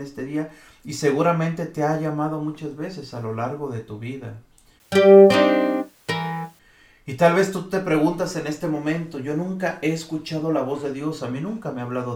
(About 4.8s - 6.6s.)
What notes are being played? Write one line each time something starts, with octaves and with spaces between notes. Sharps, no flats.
G3 G4
C4 D4 D#4
E3 A#4